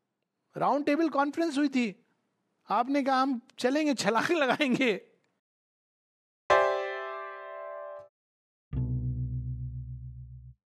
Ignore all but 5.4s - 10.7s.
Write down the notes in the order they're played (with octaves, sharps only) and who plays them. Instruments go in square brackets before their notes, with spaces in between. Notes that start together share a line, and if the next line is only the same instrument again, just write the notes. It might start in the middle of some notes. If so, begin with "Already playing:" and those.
[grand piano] G4 C5 D5 E5 G#5
[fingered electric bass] C2 B2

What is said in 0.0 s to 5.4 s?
round table conference हुई थी। आपने कहा, हम चलेंगे, छलांग लगाएँगे